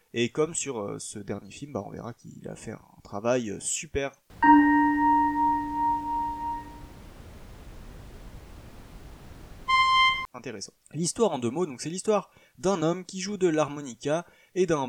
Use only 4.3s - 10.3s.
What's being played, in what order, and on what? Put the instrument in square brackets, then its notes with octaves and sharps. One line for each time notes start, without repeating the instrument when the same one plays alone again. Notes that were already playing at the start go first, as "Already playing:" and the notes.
[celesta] D4 G6 [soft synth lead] A#5
[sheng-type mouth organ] C6